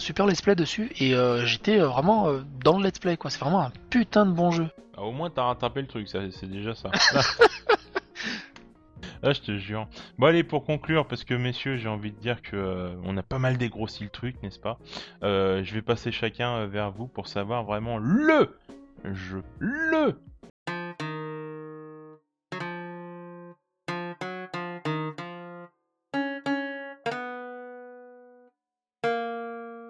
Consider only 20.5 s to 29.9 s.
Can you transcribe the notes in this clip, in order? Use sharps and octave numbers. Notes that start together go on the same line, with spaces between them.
F3
D#3
F#3
F3
F3
F#3
F3
D#3
F3
C#4
C#4
A#3
B3
A#3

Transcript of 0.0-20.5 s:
super let's play dessus et j'étais vraiment dans le let's play quoi. C'est vraiment un putain de bon jeu. Ah, au moins t'as rattrapé le truc, c'est déjà ça. Ah, je te jure. Bon, allez, pour conclure, parce que messieurs, j'ai envie de dire que euh, on a pas mal dégrossi le truc, n'est-ce pas? Euh, Je vais passer chacun euh, vers vous pour savoir vraiment LE jeu, le